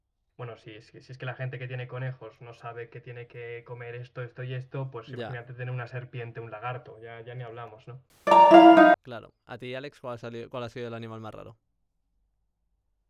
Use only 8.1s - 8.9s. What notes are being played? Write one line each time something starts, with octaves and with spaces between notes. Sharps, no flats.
D5 A#5
E4 F5
D#4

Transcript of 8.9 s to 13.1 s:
Claro. A ti, Alex, ¿cuál ha, salido- cuál ha sido el animal más raro?